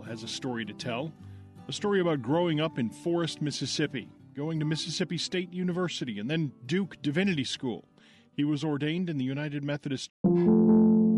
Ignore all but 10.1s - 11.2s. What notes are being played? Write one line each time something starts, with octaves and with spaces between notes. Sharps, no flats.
F3
A3
A3